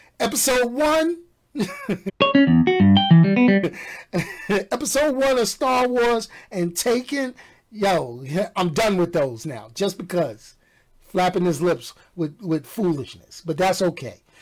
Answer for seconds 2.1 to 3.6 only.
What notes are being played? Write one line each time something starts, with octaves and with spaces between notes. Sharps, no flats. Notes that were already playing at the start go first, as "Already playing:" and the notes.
C#5
C#4
E2
F#4
G2
G5
E3
G3
B3
G3